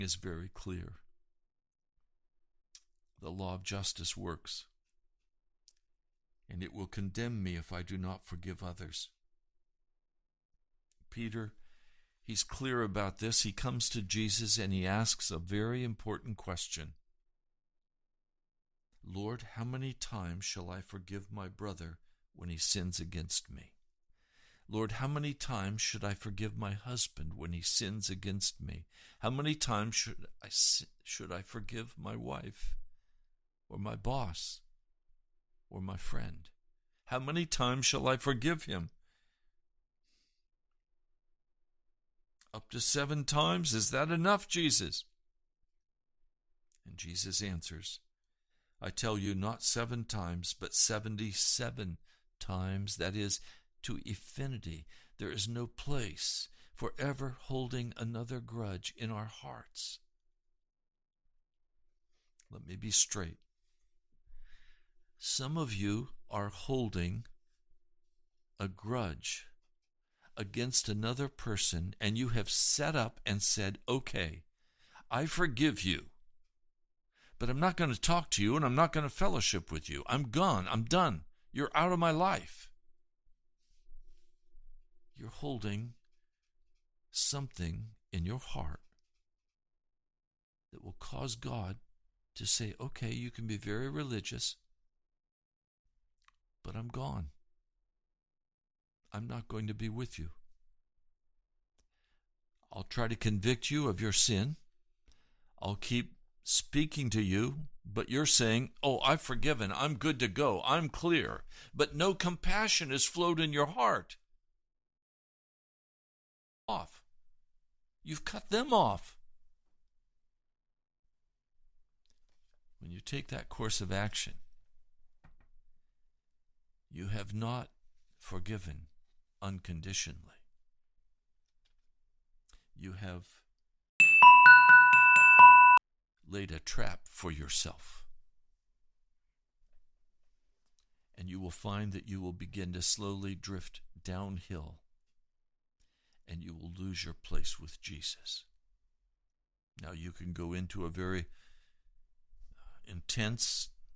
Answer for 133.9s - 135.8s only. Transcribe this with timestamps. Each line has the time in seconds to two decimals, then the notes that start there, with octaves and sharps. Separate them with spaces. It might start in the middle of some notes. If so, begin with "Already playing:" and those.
134.00 E7
134.22 B5
134.46 F#6
134.69 F#6
134.93 E7
135.16 E7
135.39 B5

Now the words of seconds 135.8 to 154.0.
laid a trap for yourself. And you will find that you will begin to slowly drift downhill and you will lose your place with Jesus. Now, you can go into a very uh, intense,